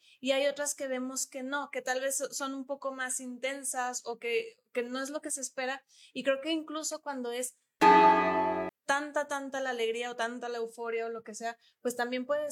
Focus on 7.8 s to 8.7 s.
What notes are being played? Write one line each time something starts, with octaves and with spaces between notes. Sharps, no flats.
F#2 E4 G#4 A5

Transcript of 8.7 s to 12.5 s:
tanta, tanta la alegría o tanta la euforia o lo que sea, pues también puede